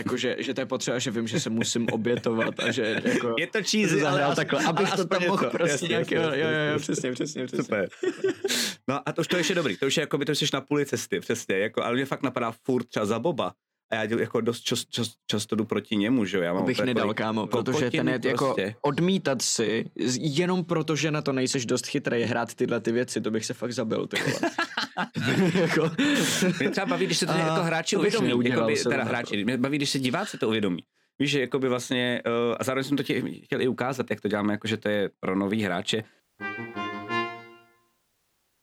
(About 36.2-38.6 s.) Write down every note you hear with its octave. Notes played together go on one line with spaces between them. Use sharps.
G#2 G4
A#2
G#2 F4
G#2
A#2 F4